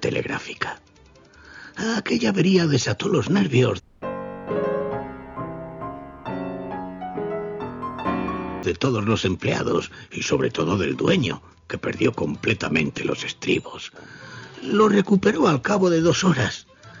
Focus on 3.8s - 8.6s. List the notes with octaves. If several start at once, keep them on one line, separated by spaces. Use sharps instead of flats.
F#1 C5
F#2 E3 G#3 C5
C#5
C5
C#5
C5
C2 G#5
C3 E3 C6
C#2 C6
C3 F#3 C#4 A5
F#2 G#5
F#5
E3 G#3
E5
E1 A5
C6
A5
D#2 D#3 F#3 C#4 C6
C#6